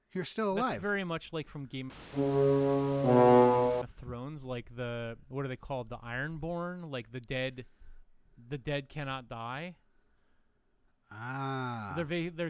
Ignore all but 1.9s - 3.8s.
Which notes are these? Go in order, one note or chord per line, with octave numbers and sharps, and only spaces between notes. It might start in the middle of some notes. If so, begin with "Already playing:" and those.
C#3
B2